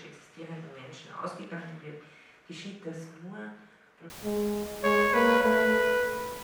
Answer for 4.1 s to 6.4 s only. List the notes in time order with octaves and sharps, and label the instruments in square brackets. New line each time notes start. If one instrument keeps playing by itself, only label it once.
[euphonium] G#3
[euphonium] G#3 [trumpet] C#5
[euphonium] A#3 [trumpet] B4
[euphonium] A3 [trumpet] B4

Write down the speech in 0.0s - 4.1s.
existierenden Menschen ausgegangen wird, geschieht das nur, um